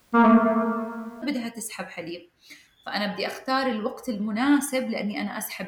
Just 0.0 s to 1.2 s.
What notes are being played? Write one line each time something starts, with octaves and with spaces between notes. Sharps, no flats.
A#3
A3